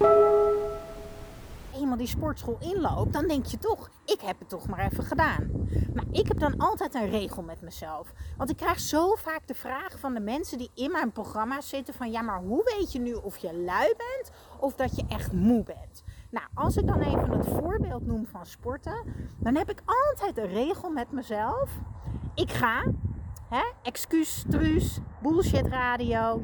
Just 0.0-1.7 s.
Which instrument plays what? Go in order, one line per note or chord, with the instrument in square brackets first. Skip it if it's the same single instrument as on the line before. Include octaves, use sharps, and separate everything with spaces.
[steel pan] G#4 E5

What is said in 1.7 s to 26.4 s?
eenmaal die sportschool inloopt, dan denk je toch: ik heb het toch maar even gedaan. Maar ik heb dan altijd een regel met mezelf. Want ik krijg zo vaak de vraag van de mensen die in mijn programma zitten: van ja, maar hoe weet je nu of je lui bent of dat je echt moe bent? Nou, als ik dan even het voorbeeld noem van sporten, dan heb ik altijd een regel met mezelf. Ik ga, hè, excuus, truus, bullshit radio,